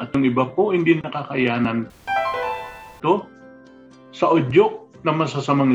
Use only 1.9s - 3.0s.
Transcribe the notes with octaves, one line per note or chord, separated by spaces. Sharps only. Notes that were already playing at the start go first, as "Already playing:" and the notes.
G5
E5
C6
B4
A5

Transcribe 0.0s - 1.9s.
at yung iba po hindi nakakayanan